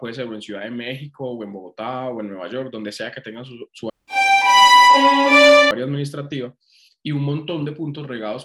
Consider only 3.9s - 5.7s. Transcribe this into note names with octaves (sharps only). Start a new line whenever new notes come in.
G5
B5
C#4
D5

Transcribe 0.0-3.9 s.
puede ser en Ciudad de México o en Bogotá o en Nueva York, donde sea que tengan su, su